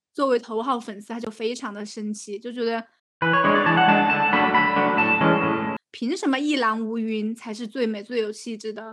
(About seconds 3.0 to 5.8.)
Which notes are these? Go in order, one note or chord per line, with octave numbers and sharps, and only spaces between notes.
E3 B4
C#5
G#3 D4 C#5
D5
E3 A5
F#5
G#3 D4 A5
D3 A5
F#3 A3 D4 B5
D3 B5
F#3 A3 D4
A2 A5
E3 G#3 C#4
A2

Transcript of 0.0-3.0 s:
作为头号粉丝，他就非常的生气，就觉得。